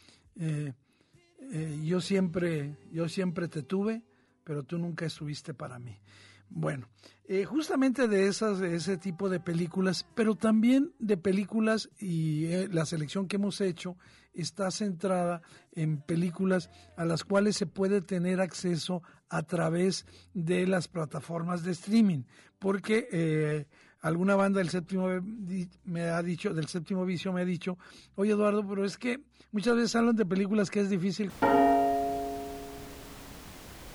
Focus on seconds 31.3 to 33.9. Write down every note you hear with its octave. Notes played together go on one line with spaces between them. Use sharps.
C#3 A#4